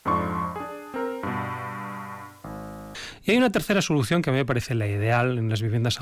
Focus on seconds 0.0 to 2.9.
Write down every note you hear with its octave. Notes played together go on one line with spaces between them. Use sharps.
F2 G#2 F3 D4 C6 C#6
D4 G#4
C4 A#4
G2 B2
G#1